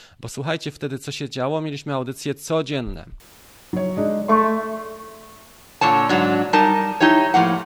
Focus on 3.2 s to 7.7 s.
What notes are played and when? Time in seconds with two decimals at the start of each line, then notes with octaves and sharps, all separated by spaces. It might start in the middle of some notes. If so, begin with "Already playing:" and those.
3.73 F#3 C#5
3.97 G#3 D4 D#4
4.28 A3 C6 C#6
5.81 A#2 D3 C#5 A5
6.09 G#2 F#3 D4
6.53 G3 D#4 A#4 A5
7.00 D#4 E4 G4 C#5
7.34 A2 F3 A#3 F#5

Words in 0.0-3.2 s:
bo słuchajcie wtedy, co się działo. Mieliśmy audycje codzienne,